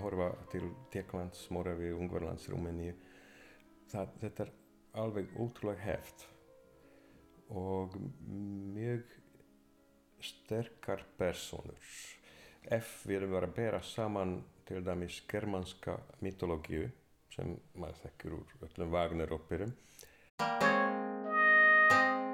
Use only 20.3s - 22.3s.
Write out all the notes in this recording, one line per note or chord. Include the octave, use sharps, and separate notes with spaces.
G3 A#3
G#3 C4 C#5
D#5
G#3 C4